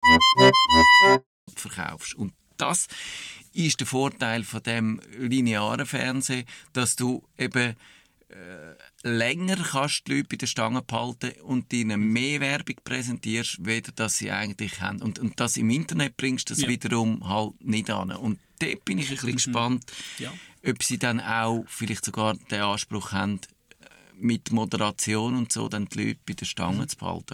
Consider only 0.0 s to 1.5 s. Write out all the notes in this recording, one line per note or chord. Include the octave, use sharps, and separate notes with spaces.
E2 B5
C6
C3 G3 B5
C6
E2 B5
C3 G3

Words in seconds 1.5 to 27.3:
die du verkaufst. Und das ist der Vorteil von dem linearen Fernsehen, dass du eben länger kannst die Leute bei der Stange behalten und ihnen mehr Werbung präsentierst, weder dass sie eigentlich haben. Und, und das im Internet bringst, das Ja. wiederum halt nicht an. Und dort bin ich ein bisschen gespannt, Ja. ob sie dann auch vielleicht sogar den Anspruch haben, äh, mit Moderation und so dann die Leute bei der Stange zu behalten.